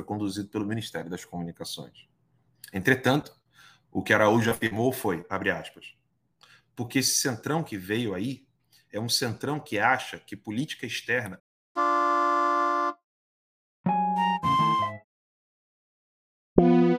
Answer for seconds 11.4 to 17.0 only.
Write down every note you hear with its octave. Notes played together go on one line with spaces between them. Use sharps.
D4 F4
F#3 G3 G#5
A#5
E2 A2 C#3 C6
D#3 A3 E4
G#2 E5
F3 B3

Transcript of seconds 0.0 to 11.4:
conduzido pelo Ministério das Comunicações. Entretanto, o que Araújo afirmou foi, abre aspas, porque esse centrão que veio aí é um centrão que acha que política externa